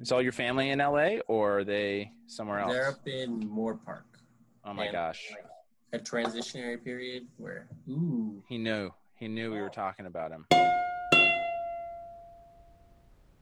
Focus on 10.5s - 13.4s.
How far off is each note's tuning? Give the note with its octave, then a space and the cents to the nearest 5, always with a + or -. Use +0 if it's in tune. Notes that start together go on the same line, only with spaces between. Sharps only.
F5 +40
F5 -35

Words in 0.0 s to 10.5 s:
Is all your family in LA or are they somewhere else? they're up in Moorpark. oh my And, gosh. like, a transitionary period where ooh He knew. He knew we were talking about him.